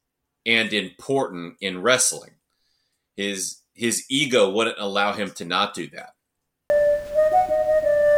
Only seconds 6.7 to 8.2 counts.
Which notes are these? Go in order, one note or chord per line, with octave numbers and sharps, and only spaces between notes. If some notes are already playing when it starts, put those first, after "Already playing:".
Already playing: D5
D#5
F#5
D#5
D#5
D5